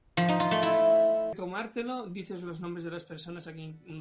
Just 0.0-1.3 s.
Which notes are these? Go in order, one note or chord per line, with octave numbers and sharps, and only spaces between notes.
F3
D#4
F4
A3
E4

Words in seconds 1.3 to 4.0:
tomártelo dices los nombres de las personas a quien